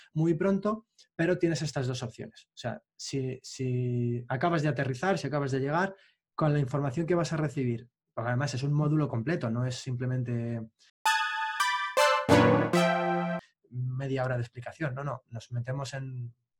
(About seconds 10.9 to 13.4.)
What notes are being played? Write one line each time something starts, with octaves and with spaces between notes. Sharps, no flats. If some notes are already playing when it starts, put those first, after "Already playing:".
A5 D#6 F#6 G#6 A6
B5 D6 G6 A6
C5 D5 A5 C6 E6 F#6
F#2 A#2 D#3 D4 B4 C#5
F3 E5 G5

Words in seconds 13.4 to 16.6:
media hora de explicación, no, no, nos metemos en,